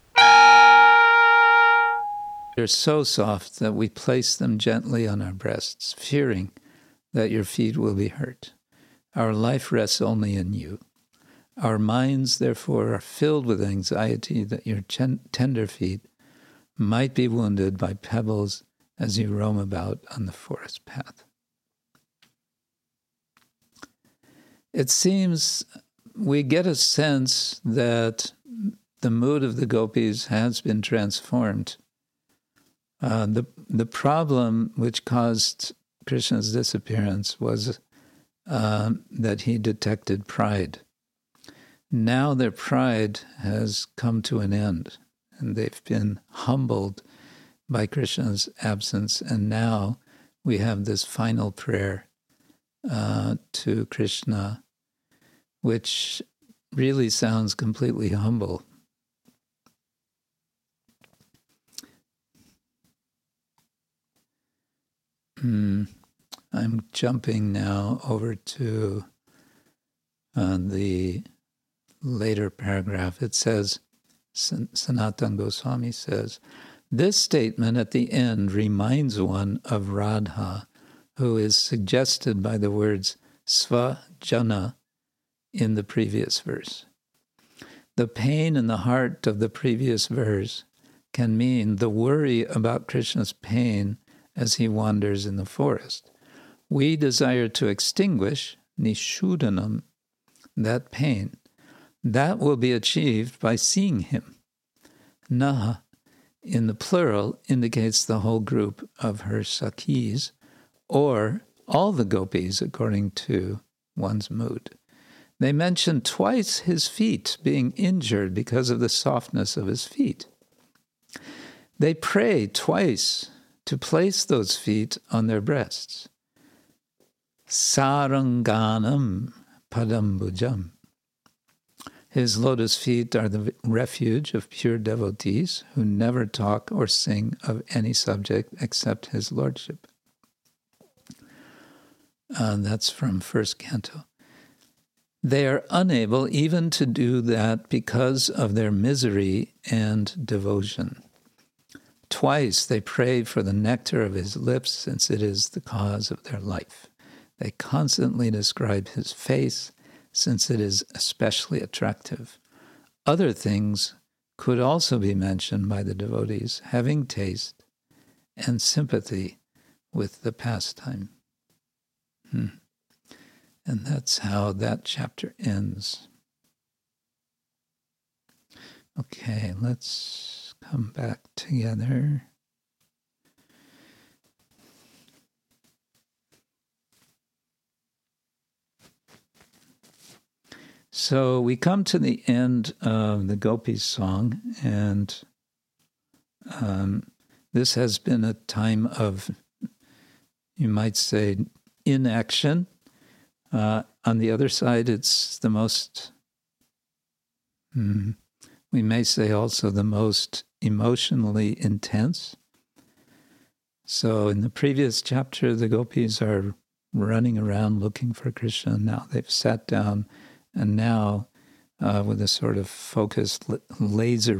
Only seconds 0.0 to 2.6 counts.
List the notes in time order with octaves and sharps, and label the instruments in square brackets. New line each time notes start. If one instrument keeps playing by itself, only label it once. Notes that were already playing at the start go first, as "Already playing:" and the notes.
[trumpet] A#4 [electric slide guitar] G5 G#5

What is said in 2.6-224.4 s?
are so soft that we place them gently on our breasts, fearing that your feet will be hurt. Our life rests only in you. Our minds, therefore, are filled with anxiety that your tender feet might be wounded by pebbles as you roam about on the forest path. It seems we get a sense that the mood of the gopis has been transformed. Uh, the the problem which caused Krishna's disappearance was uh, that he detected pride. Now their pride has come to an end and they've been humbled by Krishna's absence. And now we have this final prayer uh, to Krishna, which really sounds completely humble. Mm, I'm jumping now over to uh, the later paragraph. It says, Sanatan Goswami says, this statement at the end reminds one of Radha, who is suggested by the words svajana in the previous verse. The pain in the heart of the previous verse can mean the worry about Krishna's pain as he wanders in the forest. We desire to extinguish nishudanam, that pain. That will be achieved by seeing him. Naha, in the plural, indicates the whole group of her sakhis, or all the gopis according to one's mood. They mention twice his feet being injured because of the softness of his feet. They pray twice to place those feet on their breasts. Saranganam padambujam. His lotus feet are the refuge of pure devotees who never talk or sing of any subject except his lordship. Uh, that's from first canto. They are unable even to do that because of their misery and devotion. Twice they pray for the nectar of his lips, since it is the cause of their life. They constantly describe his face, since it is especially attractive. Other things could also be mentioned by the devotees, having taste and sympathy with the pastime. Hmm. And that's how that chapter ends. Okay, let's come back together. So we come to the end of the Gopis song, and um, this has been a time of, you might say, inaction. Uh, on the other side, it's the most, mm, we may say also the most emotionally intense. So, in the previous chapter, the gopis are running around looking for Krishna. Now they've sat down, and now, uh, with a sort of focused laser